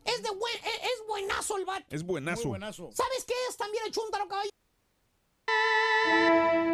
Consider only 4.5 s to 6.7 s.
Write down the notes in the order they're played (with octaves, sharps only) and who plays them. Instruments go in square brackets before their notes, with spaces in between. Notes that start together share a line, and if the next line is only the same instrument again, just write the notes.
[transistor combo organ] A4 B5
[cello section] E4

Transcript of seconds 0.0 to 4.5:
Es de buen, es, es buenazo el vato. Es buenazo. Muy buenazo. ¿Sabes qué es también el chúntaro, caballo?